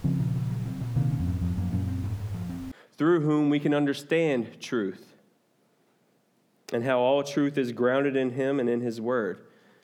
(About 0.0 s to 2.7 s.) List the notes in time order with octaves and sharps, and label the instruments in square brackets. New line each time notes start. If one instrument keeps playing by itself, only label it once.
[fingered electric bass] C#3 F3 [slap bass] C4
[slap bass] A#2
A#2
F#3
C4
A#2
[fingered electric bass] C3 D#3 [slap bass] A#3
[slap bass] C#4
[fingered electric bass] F2
[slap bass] G#2
[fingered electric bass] F2 [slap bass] F3
[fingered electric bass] F#2 [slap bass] A#3
[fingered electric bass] F#2 A#2 [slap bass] C#4
[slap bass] C4
G#2
G#2
F3
C4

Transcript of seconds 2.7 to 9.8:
through whom we can understand truth, and how all truth is grounded in Him and in His Word.